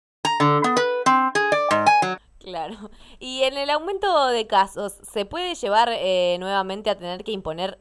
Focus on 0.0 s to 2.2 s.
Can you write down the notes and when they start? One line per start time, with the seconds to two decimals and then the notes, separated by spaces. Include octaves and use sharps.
0.25 A#5
0.40 D3
0.64 B3
0.77 B4
1.06 C4
1.35 G#4
1.52 D5
1.71 G#2
1.86 G#5
2.02 F#3